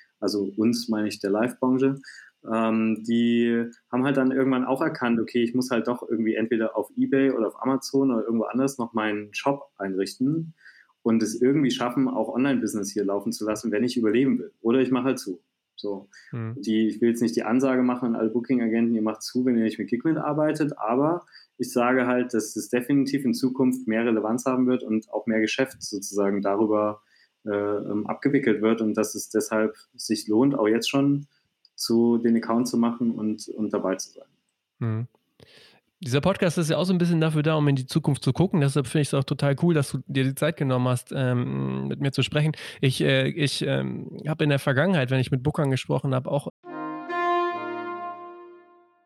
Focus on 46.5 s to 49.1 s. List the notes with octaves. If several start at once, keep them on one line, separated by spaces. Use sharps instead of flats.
D#3 C4 D#4 F4
F4
A#2 G#3 D#4 F4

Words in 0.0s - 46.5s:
also uns meine ich der Live-Branche, ähm, die haben halt dann irgendwann auch erkannt, okay, ich muss halt doch irgendwie entweder auf Ebay oder auf Amazon oder irgendwo anders noch meinen Shop einrichten und es irgendwie schaffen, auch Online-Business hier laufen zu lassen, wenn ich überleben will. Oder ich mache halt zu. So, mhm. die, ich will jetzt nicht die Ansage machen an alle Booking-Agenten, ihr macht zu, wenn ihr nicht mit Gigment arbeitet, aber ich sage halt, dass es definitiv in Zukunft mehr Relevanz haben wird und auch mehr Geschäft sozusagen darüber äh, ähm, abgewickelt wird und dass es deshalb sich lohnt, auch jetzt schon zu den Account zu machen und, und dabei zu sein. Mhm. Dieser Podcast ist ja auch so ein bisschen dafür da, um in die Zukunft zu gucken. Deshalb finde ich es auch total cool, dass du dir die Zeit genommen hast, ähm, mit mir zu sprechen. Ich, äh, ich ähm, habe in der Vergangenheit, wenn ich mit Bookern gesprochen habe, auch